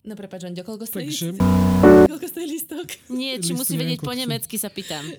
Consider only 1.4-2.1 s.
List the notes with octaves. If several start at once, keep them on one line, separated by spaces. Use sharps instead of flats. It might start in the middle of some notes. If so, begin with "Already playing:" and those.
Already playing: F#2 B3
F#3 A3 D4 F#4